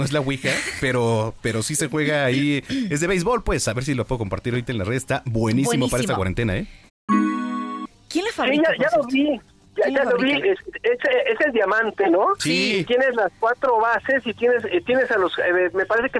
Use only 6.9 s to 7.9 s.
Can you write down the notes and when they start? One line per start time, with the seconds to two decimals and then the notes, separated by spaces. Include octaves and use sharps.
7.09 G#3 B3 D#4 C#6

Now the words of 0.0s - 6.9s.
no es la Ouija, pero, pero sí se juega ahí. Es de béisbol, pues, a ver si lo puedo compartir ahorita en la red. Está buenísimo, para esta cuarentena, ¿eh?